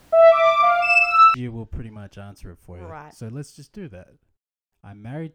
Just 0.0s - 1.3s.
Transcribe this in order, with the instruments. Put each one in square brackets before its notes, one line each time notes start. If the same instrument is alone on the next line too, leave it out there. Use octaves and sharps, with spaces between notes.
[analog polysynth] E5
D6
F5
E7
E6
E6